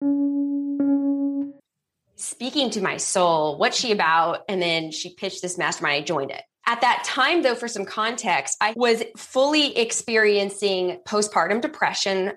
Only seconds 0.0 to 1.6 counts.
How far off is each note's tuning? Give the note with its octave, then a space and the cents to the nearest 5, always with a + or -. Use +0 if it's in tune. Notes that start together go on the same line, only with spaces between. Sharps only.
C#4 +35
C#4 +15